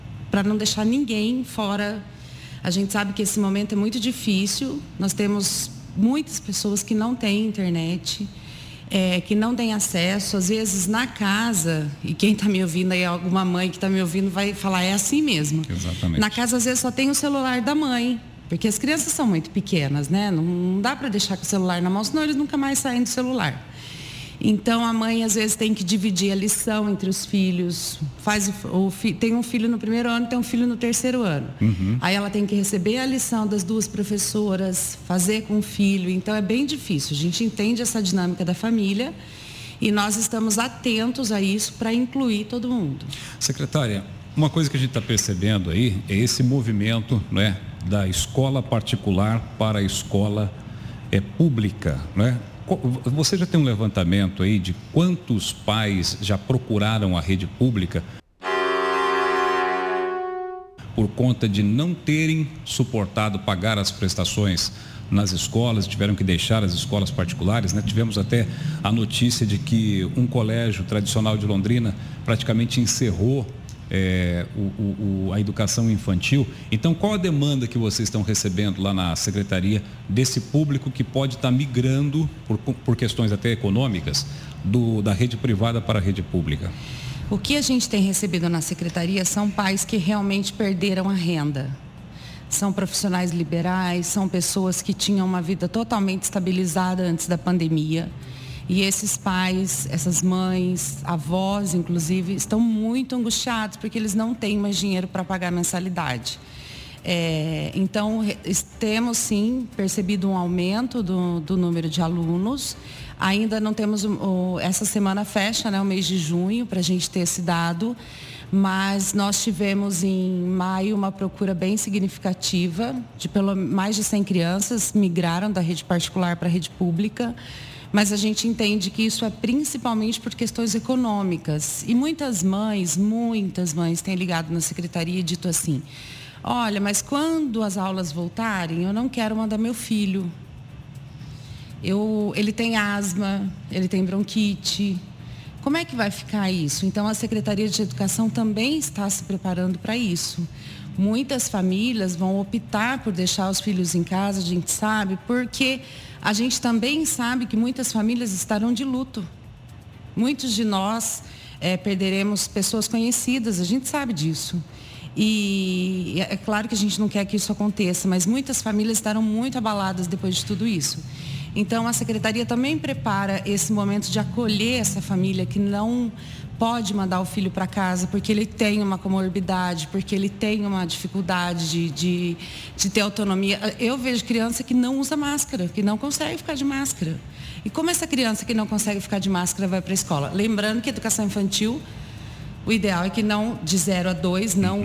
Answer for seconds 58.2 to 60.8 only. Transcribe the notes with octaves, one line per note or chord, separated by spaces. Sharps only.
F#2 F#4 G4 C6